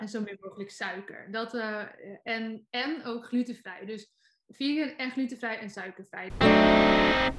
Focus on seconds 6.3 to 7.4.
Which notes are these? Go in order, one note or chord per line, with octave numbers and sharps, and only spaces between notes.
F#3 A3 C4 D4 D#4